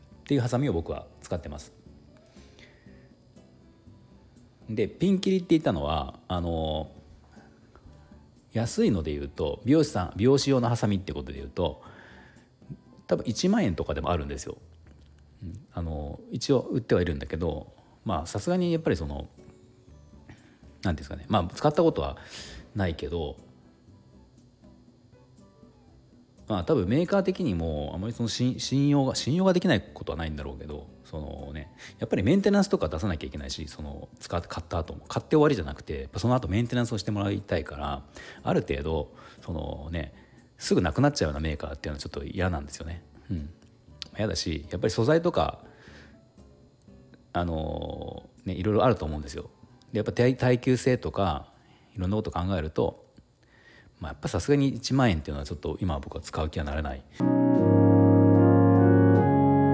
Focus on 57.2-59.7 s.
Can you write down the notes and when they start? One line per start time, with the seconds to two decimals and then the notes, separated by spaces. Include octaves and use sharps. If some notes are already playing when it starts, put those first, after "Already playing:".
Already playing: B2 F#3 C#4 D#4
57.56 G#2 F3 A#3 C#4
58.36 F4
58.76 F#4
59.16 F#2 C#3 G#3 C#4 G#4